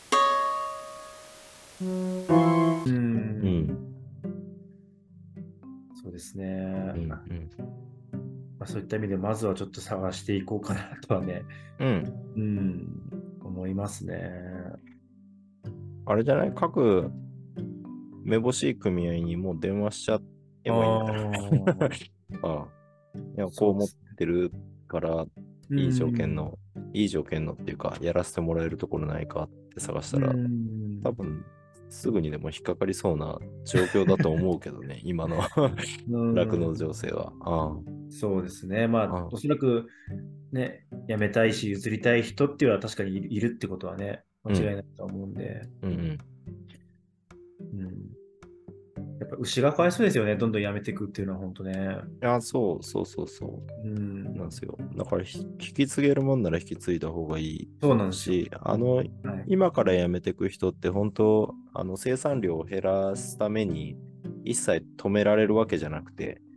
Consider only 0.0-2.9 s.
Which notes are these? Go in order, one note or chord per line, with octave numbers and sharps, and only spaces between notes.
C#5 D#5
F#3
E3 F3 E4 C6 C#6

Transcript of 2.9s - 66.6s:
うん。そうですね。うん。まうん。あ、そういった意味で、まずはちょっと探していこうかなとはね、うん。うん、思いますね。あれじゃない？各、めぼしい組合にもう電話しちゃえばいいんだよ。あ ああ。いや、こう思ってるから、ーいい条件。の、いい条件のっていうか、やらせてもらえるところないかって探したら、うん多分、すぐにでも引っかかりそうな状況だと思うけどね、 今のうん酪農情勢は。ああそうですね。まあ、うんおそらく、ね、辞めたいし、譲りたい人っていうのは確かにいるってことはね、間違いないと思うんで、うんうん。うん。やっぱ牛がかわいそうですよね。どんどん辞めていくっていうのは本当ね。いや、そうそうそうそう。うん。なんですよ。だから、ひ引き継げるもんなら引き継いだ方がいいそうなん。し、あの、はい。今から辞めていく人って本当、あの、生産量を減らすために一切止められるわけじゃなくて、